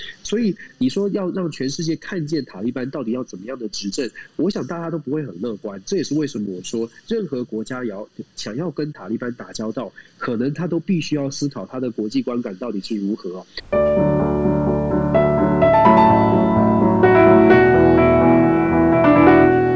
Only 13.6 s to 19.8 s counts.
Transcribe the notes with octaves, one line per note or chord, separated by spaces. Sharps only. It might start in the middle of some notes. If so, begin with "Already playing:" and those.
D2 D5
D3 F#3
D2
D3 F#3
D2
D3 F#3
D2 E5
D3 F#3
A1 E5
A5
A2 F#3 B5
A5
A1
A2 F#3
A1
A2 F#3
A1 F#4
E4
A2 F#3
E1 F#4
E2 E3
E1 E4
E2 E3
E1
E2 E3
E1 E4
D4
E2 E3 E4
F#4
E1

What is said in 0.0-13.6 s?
所以你说要让全世界看见塔利班到底要怎么样的执政，我想大家都不会很乐观。这也是为什么我说，任何国家要想要跟塔利班打交道，可能他都必须要思考他的国际观感到底是如何。